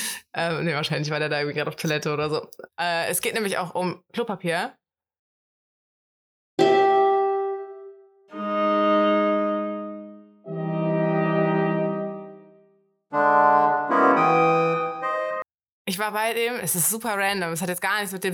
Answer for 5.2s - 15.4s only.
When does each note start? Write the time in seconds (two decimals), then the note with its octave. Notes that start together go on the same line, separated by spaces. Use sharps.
6.59 G4 E5
8.34 G#3 D#4
10.47 E3 G3 C4 D#4 G4 D#5
13.12 D3 G#3 D4
13.90 G#3 A#3 B3 C#4 E4 F#4
14.16 E3 G5 D#6
15.02 C5 D#5